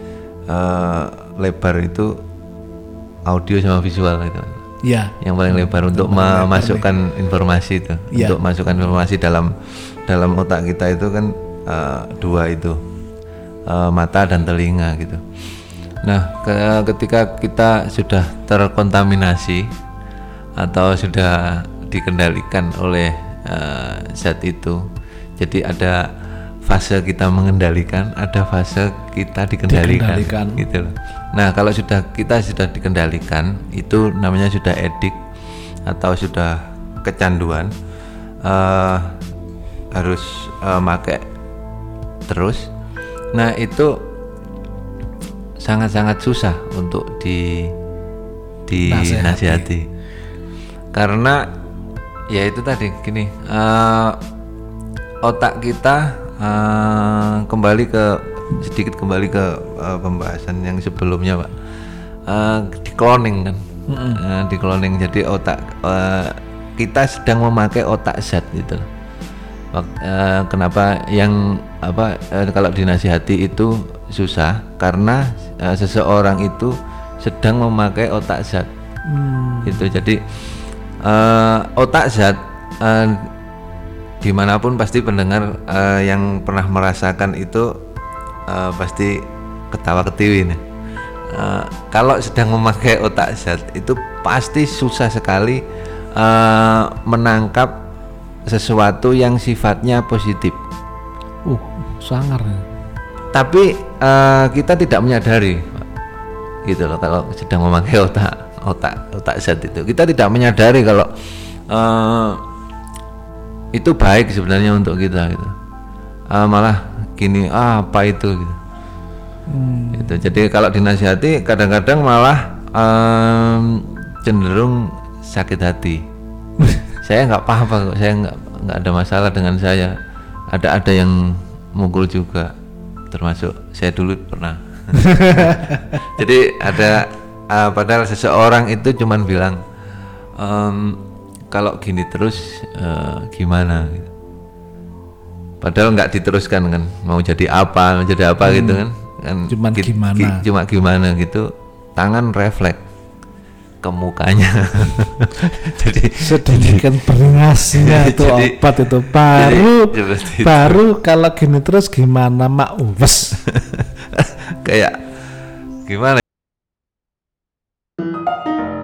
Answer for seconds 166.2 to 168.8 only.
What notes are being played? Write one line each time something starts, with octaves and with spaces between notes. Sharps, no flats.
E3
D#6
F5
D#4
F1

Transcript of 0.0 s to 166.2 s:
eh, lebar itu audio sama visual itu. Ya, yang paling lebar untuk memasukkan informasi itu. Iya. untuk masukkan informasi dalam dalam otak kita itu kan eh, dua itu. Eh, mata dan telinga gitu. Nah ke- ketika kita sudah terkontaminasi atau sudah dikendalikan oleh eh, zat itu jadi ada fase kita mengendalikan ada fase kita dikendalikan, Dikendalikan. gitu loh. Nah, kalau sudah kita sudah dikendalikan, itu namanya sudah edik atau sudah kecanduan, eh, harus eh, make terus. Nah, itu sangat-sangat susah untuk di dinasihati. Karena ya itu tadi gini, eh, otak kita eh, kembali ke sedikit kembali ke eh, pembahasan yang sebelumnya pak. Eh, di cloning kan? Eh, di cloning. Jadi otak eh, kita sedang memakai otak zat gitu. Loh. Eh, kenapa yang apa eh, kalau dinasihati itu susah? Karena eh, seseorang itu sedang memakai otak zat. Itu jadi eh, otak zat eh, di mana pun pasti pendengar eh, yang pernah merasakan itu eh, pasti ketawa ketiwi nih. Eh, kalau sedang memakai otak zat itu pasti susah sekali eh, menangkap sesuatu yang sifatnya positif. uh, sangar. ya. Tapi eh, kita tidak menyadari, gitu loh. Kalau sedang memakai otak otak otak zat itu, kita tidak menyadari kalau eh, itu baik sebenarnya untuk kita gitu. Ah, malah gini, ah, apa itu gitu. Gitu. Jadi kalau dinasihati kadang-kadang malah em, cenderung sakit hati. saya nggak apa-apa kok, saya nggak nggak ada masalah dengan saya. Ada ada yang mukul juga, termasuk saya dulu pernah. Jadi ada ah, padahal seseorang itu cuman bilang em, kalau gini terus eh, gimana? gitu. Padahal nggak diteruskan kan, mau jadi apa, mau jadi apa gitu kan? kan Cuman ki- gimana. ki- cuma gimana gitu, tangan refleks ke mukanya. jadi sedemikian beringasnya itu Jadi- obat itu baru jadi seperti itu. baru kalau gini terus gimana mak uwes kayak gimana